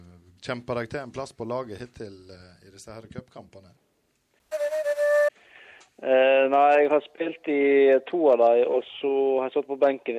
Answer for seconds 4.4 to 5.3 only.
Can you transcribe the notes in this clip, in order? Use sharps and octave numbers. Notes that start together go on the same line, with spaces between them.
D#5
D5
D#5
D5
D5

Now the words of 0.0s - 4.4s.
kjempa deg til en plass på laget hittil uh, i disse her cupkampene?